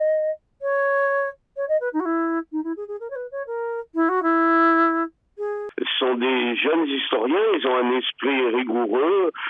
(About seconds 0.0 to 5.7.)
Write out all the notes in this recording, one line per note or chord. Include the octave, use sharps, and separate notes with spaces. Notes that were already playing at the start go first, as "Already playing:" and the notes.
Already playing: D#5
C#5
C#5
D#5
B4
D#4
F#4
E4
D#4
E4
G#4
G#4
A#4
C#5
B4
C#5
A#4
E4
F#4
E4
G#4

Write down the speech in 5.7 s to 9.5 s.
sont des jeunes historiens, ils ont un esprit rigoureux